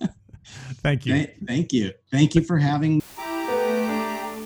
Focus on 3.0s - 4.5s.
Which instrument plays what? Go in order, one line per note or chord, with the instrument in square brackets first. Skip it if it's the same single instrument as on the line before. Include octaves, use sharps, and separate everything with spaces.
[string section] E4 [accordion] G4 A#5 D6
[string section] A3 [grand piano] B3
[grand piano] D4